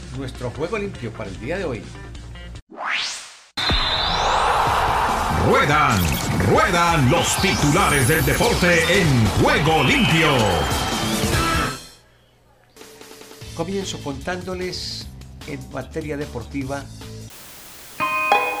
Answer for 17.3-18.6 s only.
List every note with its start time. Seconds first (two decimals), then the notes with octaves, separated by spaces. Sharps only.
18.00 D#4 C6
18.32 B4 G#5